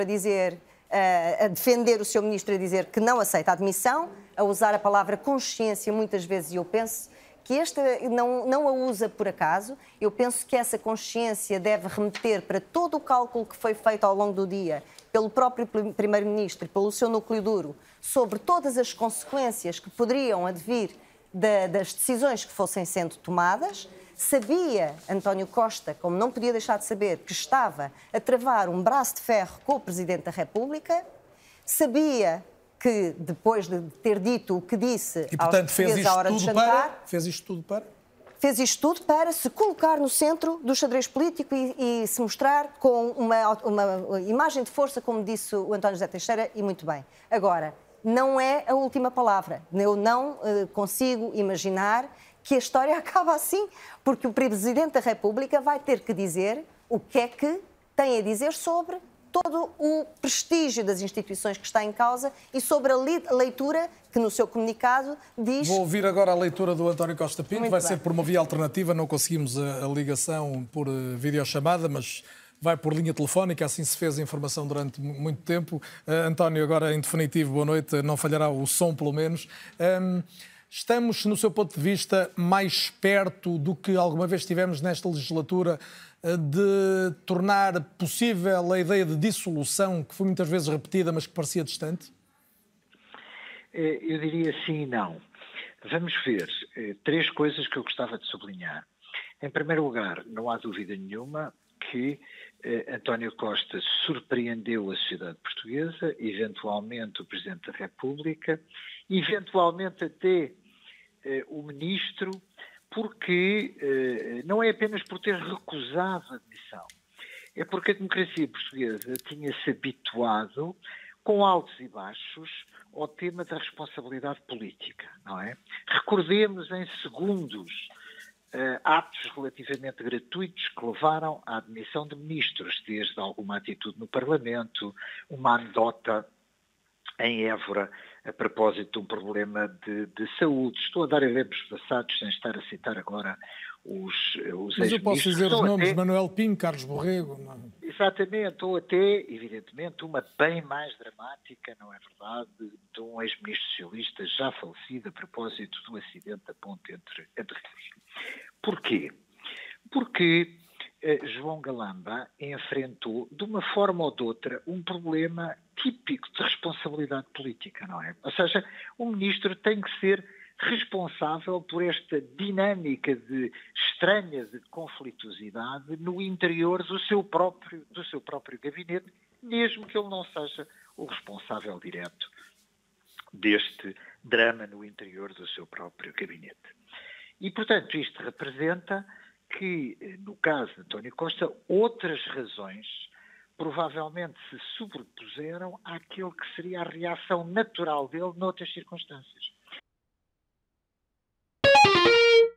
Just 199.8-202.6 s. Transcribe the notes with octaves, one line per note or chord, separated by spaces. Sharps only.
C#5
G#5
G4
F4
A#4